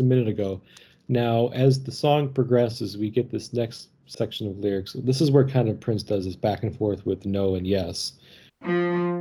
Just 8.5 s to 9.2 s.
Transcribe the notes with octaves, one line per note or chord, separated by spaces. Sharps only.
F3